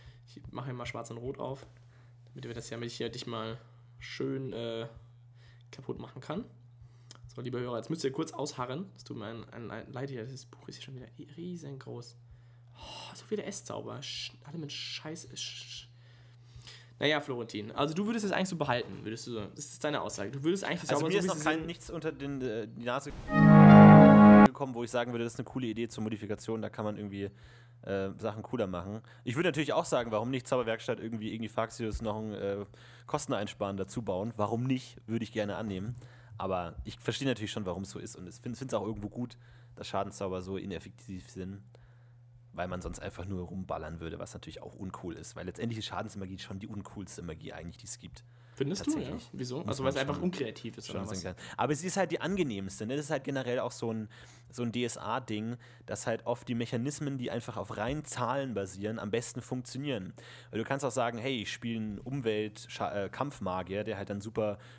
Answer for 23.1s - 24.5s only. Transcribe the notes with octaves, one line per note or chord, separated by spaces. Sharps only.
G#2 D#3 G#3 C#4 D#5
F5
G#2 G#3 C#4 C#5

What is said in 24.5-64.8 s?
gekommen, wo ich sagen würde, das ist eine coole Idee zur Modifikation, da kann man irgendwie äh, Sachen cooler machen. Ich würde natürlich auch sagen, warum nicht Zauberwerkstatt irgendwie Ignifaxius noch ein äh, Kosteneinsparen dazu bauen. Warum nicht, würde ich gerne annehmen. Aber ich verstehe natürlich schon, warum es so ist und ich finde es auch irgendwo gut, dass Schadenszauber so ineffektiv sind, weil man sonst einfach nur rumballern würde, was natürlich auch uncool ist. Weil letztendlich ist Schadensmagie schon die uncoolste Magie eigentlich, die es gibt. Findest du, ja? Wieso? Muss Also, weil es einfach unkreativ ist, oder was kann. Aber es ist halt die angenehmste. Ne? Das ist halt generell auch so ein, so ein DSA-Ding, dass halt oft die Mechanismen, die einfach auf reinen Zahlen basieren, am besten funktionieren. Weil du kannst auch sagen, hey, ich spiele einen Umwelt-Kampfmagier, der halt dann super